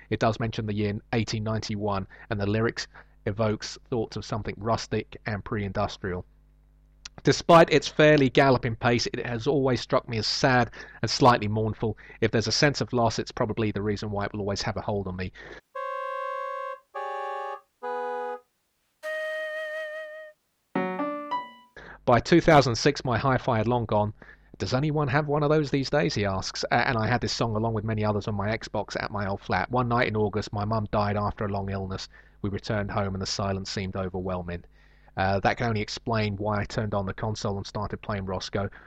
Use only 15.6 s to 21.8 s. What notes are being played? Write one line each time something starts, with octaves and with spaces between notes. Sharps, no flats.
C5 C#5
G4 G#4 C#5 D5
B3 G#4 B4
D#5
F#3
D4
B5